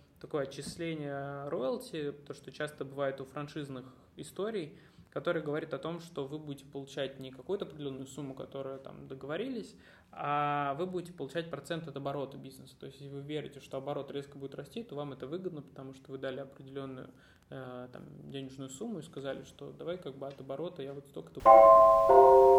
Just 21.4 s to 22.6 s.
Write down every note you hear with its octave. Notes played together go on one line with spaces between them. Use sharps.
C#5 E5 G5 C6
G4 C5 F5 A#5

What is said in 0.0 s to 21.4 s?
такое отчисление роялти, то, что часто бывает у франшизных историй, который говорит о том, что вы будете получать не какую-то определенную сумму, которую там договорились, а вы будете получать процент от оборота бизнеса. То есть, если вы верите, что оборот резко будет расти, то вам это выгодно, потому что вы дали определенную э, там, денежную сумму и сказали, что давай как бы от оборота я вот столько-то